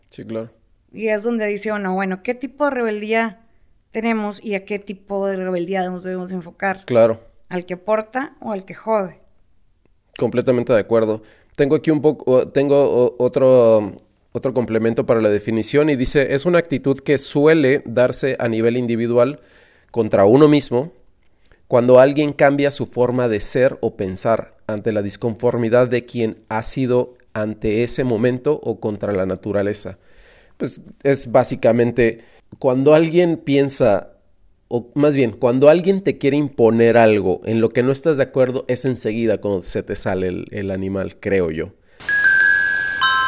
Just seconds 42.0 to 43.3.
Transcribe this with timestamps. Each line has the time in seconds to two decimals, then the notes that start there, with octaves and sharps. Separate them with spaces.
42.09 G#6
42.24 G6
42.40 G#6
43.01 C6 E6 G6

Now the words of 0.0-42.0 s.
Sí, claro. Y es donde dice uno, bueno, ¿qué tipo de rebeldía tenemos y a qué tipo de rebeldía nos debemos enfocar? Claro. ¿Al que aporta o al que jode? Completamente de acuerdo. Tengo aquí un poco, tengo otro, otro complemento para la definición y dice, es una actitud que suele darse a nivel individual contra uno mismo cuando alguien cambia su forma de ser o pensar ante la disconformidad de quien ha sido ante ese momento o contra la naturaleza. Pues es básicamente cuando alguien piensa o más bien, cuando alguien te quiere imponer algo en lo que no estás de acuerdo, es enseguida cuando se te sale el, el animal, creo yo.